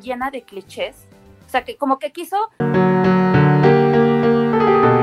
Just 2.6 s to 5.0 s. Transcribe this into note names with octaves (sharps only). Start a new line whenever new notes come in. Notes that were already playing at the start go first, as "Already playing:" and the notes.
Already playing: D3 F#3 A#3
F#3
F#3
D3
A#3 G4
A#3
A#3
A#3 A4
G#4
G4
G#4
B2 A4